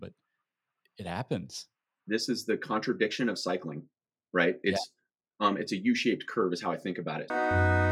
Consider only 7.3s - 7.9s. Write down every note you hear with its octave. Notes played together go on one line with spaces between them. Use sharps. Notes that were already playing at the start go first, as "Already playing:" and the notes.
Already playing: B3 D#4 F#4
F#2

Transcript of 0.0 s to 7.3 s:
But it happens. this is the contradiction of cycling, right? It's um, it's a U-shaped curve, is how I think about it.